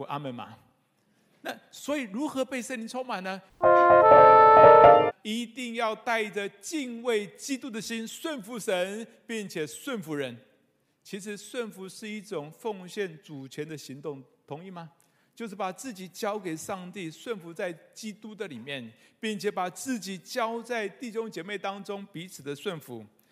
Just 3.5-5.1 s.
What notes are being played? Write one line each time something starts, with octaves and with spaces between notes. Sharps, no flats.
F4 C5 D#5
C5 D#5
A4
D5
C5 D#5
D#5
A#4 D5
D5 F5